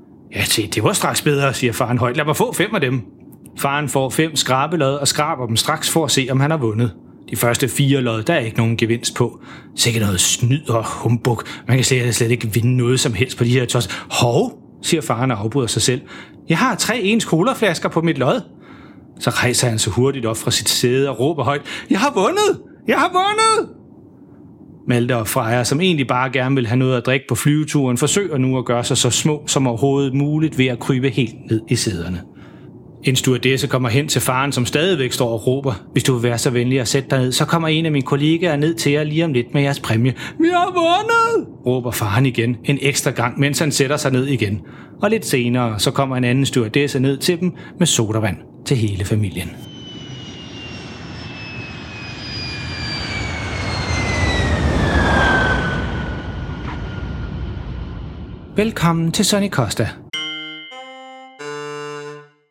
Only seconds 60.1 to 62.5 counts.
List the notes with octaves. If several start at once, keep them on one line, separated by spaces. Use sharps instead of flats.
D#3 C7 F#7 G7
C4
D3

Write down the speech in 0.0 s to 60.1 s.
Ja, se, det var straks bedre, siger faren højt. Lad mig få fem af dem. Faren får fem skrabelod og skraber dem straks for at se, om han har vundet. De første fire lod, der er ikke nogen gevinst på. Sikkert noget snyd og humbug. Man kan slet, slet ikke vinde noget som helst på de her tos. Hov, siger faren og afbryder sig selv. Jeg har tre ens colaflasker på mit lod. Så rejser han så hurtigt op fra sit sæde og råber højt, Jeg har vundet! Jeg har vundet! Malte og Freja, som egentlig bare gerne vil have noget at drikke på flyveturen, forsøger nu at gøre sig så små som overhovedet muligt ved at krybe helt ned i sæderne. En stewardesse kommer hen til faren, som stadigvæk står og råber, hvis du vil være så venlig at sætte dig ned, så kommer en af mine kollegaer ned til jer lige om lidt med jeres præmie. Vi har vundet! råber faren igen en ekstra gang, mens han sætter sig ned igen. Og lidt senere, så kommer en anden stewardesse ned til dem med sodavand til hele familien. Velkommen til Sonny Costa.